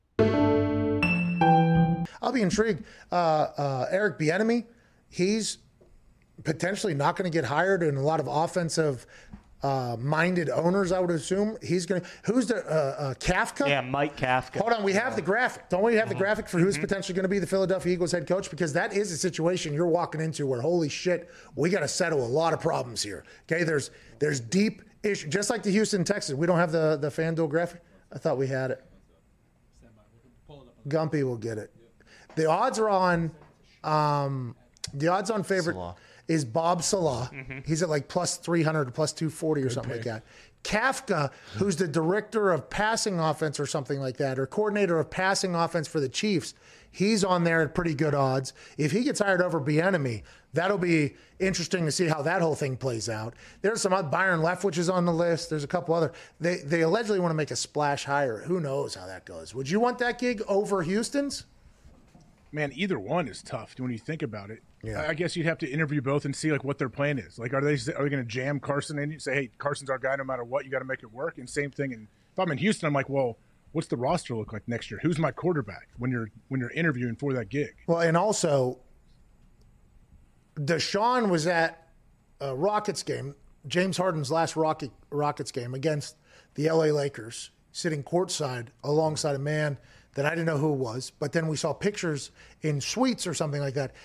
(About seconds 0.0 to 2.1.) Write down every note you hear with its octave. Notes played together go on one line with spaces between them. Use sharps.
G1 G#2 A3
D4
F3 E7
E3 G5
C2 F3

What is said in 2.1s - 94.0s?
I'll be intrigued. Uh, uh, Eric Bieniemy, he's potentially not going to get hired in a lot of offensive. Uh, minded owners, I would assume he's going to. Who's the uh, uh, Kafka? Yeah, Mike Kafka. Hold on, we have the graphic. Don't we have the graphic for who's potentially going to be the Philadelphia Eagles head coach? Because that is a situation you're walking into where holy shit, we got to settle a lot of problems here. Okay, there's there's deep issue, just like the Houston Texas. We don't have the the FanDuel graphic. I thought we had it. Gumpy will get it. The odds are on. Um, the odds on favorite Saleh. Is Bob Saleh. Mm-hmm. He's at like plus 300 or plus 240 or something like that. Kafka, who's the director of passing offense or something like that, or coordinator of passing offense for the Chiefs, he's on there at pretty good odds. If he gets hired over Bieniemy, that'll be interesting to see how that whole thing plays out. There's some other, Byron Leftwich is on the list. There's a couple other. They they allegedly want to make a splash hire. Who knows how that goes? Would you want that gig over Houston's? Man, either one is tough when you think about it. Yeah. I guess you'd have to interview both and see like what their plan is. Like, are they are they going to jam Carson in? You say, hey, Carson's our guy no matter what. You got to make it work. And same thing. And if I'm in Houston, I'm like, well, what's the roster look like next year? Who's my quarterback when you're when you're interviewing for that gig? Well, and also, Deshaun was at a Rockets game, James Harden's last Rocket, Rockets game against the LA Lakers, sitting courtside alongside a man that I didn't know who it was, but then we saw pictures in suites or something like that.